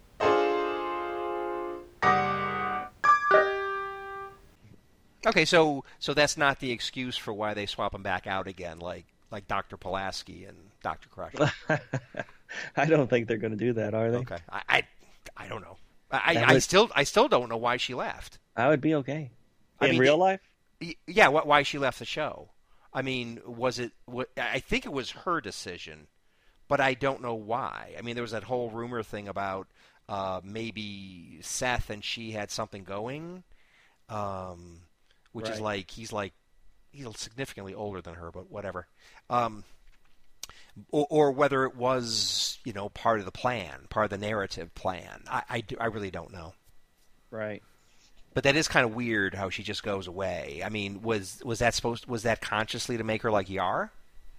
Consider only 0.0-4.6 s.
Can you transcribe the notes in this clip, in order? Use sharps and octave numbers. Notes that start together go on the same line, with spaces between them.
D4 F4 G#4 A4 C5 D#5
F#1 G3 F#5 D6 D#6 A#6
D6 G#6
G4 D#5 F#6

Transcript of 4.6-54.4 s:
okay. So, so that's not the excuse for why they swap them back out again, like like Doctor Pulaski and Doctor Crush. I don't think they're going to do that, are they? Okay, I, I, I don't know. I, I would- still, I still don't know why she left. I would be okay. I In mean, real life, Yeah, wh- why she left the show? I mean, was it? wa- I think it was her decision, but I don't know why. I mean, there was that whole rumor thing about uh, maybe Seth and she had something going, um, which is like he's like he's significantly older than her, but whatever. Um, or, or whether it was you know part of the plan, part of the narrative plan. I, I, I really don't know. right? But that is kind of weird how she just goes away. I mean, was was that supposed was that consciously to make her like Yar?